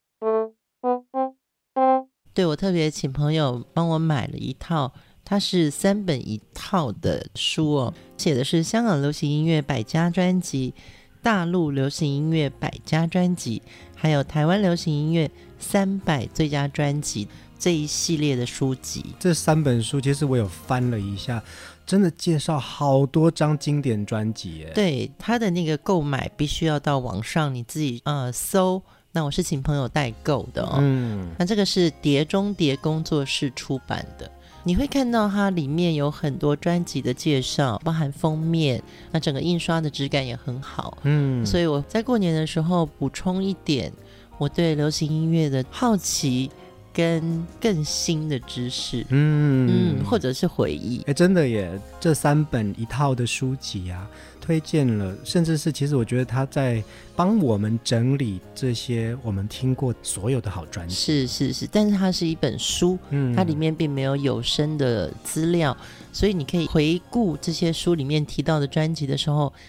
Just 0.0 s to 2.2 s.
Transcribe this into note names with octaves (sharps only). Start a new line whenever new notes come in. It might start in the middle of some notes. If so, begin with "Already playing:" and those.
A3
B3
C4
C4